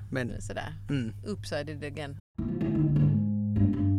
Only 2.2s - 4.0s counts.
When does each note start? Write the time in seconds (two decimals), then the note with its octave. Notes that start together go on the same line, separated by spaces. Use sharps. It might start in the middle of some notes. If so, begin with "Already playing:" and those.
2.38 E3
2.48 F3
2.61 E3
2.75 D#3
2.88 D3
2.96 A2
3.01 G#2
3.56 G2
3.73 G2